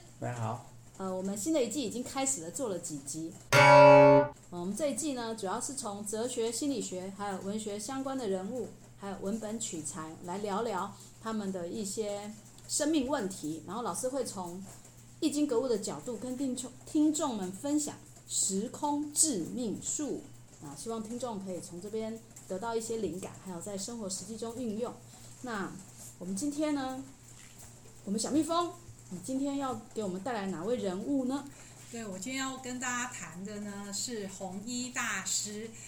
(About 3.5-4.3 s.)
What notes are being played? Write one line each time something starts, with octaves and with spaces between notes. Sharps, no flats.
C#3 C#4 D4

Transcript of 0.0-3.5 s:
大家好。呃，我们新的一季已经开始了，做了几集。